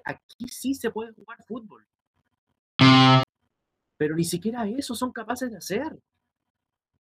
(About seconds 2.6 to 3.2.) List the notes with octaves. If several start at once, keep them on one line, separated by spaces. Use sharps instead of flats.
C3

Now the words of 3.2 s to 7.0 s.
Pero ni siquiera eso son capaces de hacer.